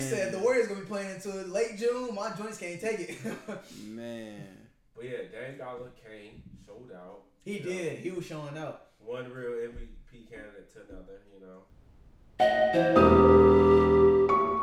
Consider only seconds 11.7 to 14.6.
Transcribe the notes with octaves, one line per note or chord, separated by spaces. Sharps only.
D#5 F#5
E3 C5
E1 G4 D#6
C#6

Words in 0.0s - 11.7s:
said the Warriors gonna be playing until late June. My joints can't take it. Man. But yeah, Dame Dollar came, showed out. he You know, did. He was showing out. One real MVP candidate to another, you know.